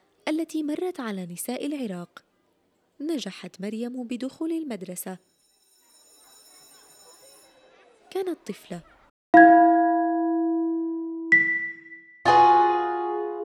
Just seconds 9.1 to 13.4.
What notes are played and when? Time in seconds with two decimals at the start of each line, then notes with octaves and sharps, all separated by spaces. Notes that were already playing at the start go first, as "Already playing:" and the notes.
9.34 E4 F5 G#6
11.32 B6
12.25 F4 F#4 G#4 B4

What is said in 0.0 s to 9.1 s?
التي مرت على نساء العراق. نجحت مريم بدخول المدرسة. كانت طفلة